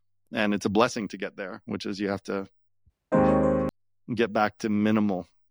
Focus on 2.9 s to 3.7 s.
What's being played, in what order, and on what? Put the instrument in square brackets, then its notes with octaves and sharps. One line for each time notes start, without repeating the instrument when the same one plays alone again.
[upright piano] D#2 D#3 G#3 C4 D#4 [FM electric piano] C5
[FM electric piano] C#5
C5